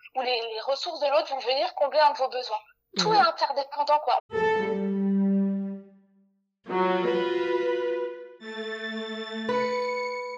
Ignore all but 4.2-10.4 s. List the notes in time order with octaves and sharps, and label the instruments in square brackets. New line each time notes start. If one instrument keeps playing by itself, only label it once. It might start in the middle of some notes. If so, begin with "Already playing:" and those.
[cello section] A4
G3
[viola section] F#3 [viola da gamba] F4 F#4
[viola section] B4
[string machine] A3 A6
[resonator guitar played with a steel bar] B4 [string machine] C#7